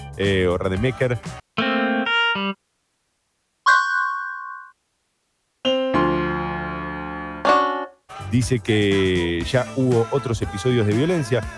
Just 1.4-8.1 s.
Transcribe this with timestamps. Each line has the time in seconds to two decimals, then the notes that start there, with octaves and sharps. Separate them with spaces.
1.58 A3 A#3 C4
2.06 A#4
2.35 G3
3.66 C6 C#6 F#6 G6
5.65 C4 F7 G7
5.94 D2 F3 C6
7.45 C#4 D4 F#4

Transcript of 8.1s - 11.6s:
dice que ya hubo otros episodios de violencia.